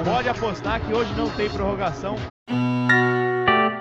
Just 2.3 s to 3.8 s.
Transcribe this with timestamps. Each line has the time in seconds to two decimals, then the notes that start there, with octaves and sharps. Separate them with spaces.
2.47 B2 B3
2.89 F#4 F6 A6 A#6
3.48 A3 G4 D5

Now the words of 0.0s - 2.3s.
Pode apostar que hoje não tem prorrogação.